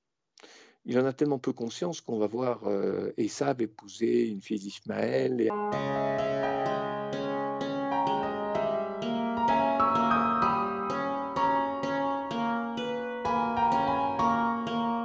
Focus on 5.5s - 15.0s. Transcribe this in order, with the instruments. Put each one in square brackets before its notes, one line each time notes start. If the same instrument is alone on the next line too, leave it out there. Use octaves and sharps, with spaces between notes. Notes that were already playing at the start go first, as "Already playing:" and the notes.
Already playing: [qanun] G#3
[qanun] C#3 [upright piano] D#5
[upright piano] E5
[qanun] C#3 [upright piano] E5
[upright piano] D#5 G5
[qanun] G#3
C#4
C#4
[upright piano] G5 A#5
[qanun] G#3
[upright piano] D#5
[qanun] G3 [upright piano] E5
[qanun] A#3
[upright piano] A#5
[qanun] C#4 [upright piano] E5 G#5
[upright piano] C#6 E6
[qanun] A#3
[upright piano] D#6 G6
[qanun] G3 [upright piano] B5 D#6
[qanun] C#4
[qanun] C#4 [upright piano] A#5 C#6
[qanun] C#4
A#3
B4
[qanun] A#3 [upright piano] G#5 B5
[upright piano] G5 A#5
[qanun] C#4
[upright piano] G#5 B5
[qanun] A#3 [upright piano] A#5 C#6
[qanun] A#3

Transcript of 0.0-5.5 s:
il en a tellement peu conscience qu'on va voir euh, épouser une fille d'Ismaël et